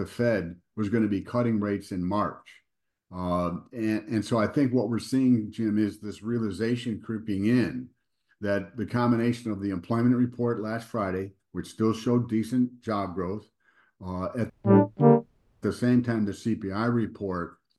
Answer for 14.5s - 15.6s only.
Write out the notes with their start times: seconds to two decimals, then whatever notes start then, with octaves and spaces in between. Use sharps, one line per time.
14.65 A2 G3 D4
15.00 D3 G3 A#3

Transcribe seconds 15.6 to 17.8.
the same time, the CPI report